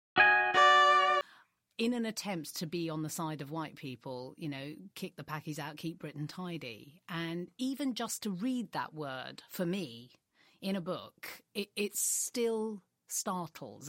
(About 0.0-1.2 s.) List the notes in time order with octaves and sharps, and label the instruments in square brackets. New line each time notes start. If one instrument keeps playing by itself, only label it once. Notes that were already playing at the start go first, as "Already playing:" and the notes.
[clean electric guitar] F#4 D#5 G#5
[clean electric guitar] F#4 [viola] D5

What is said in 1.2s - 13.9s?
in an attempt to be on the side of white people, you know, kick the packies out, keep Britain tidy. And even just to read that word for me in a book, it, it's still startles.